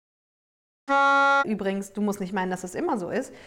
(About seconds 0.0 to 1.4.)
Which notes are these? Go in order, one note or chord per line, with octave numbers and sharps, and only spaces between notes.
C#4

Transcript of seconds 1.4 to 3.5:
Übrigens, du musst nicht meinen, dass das immer so ist.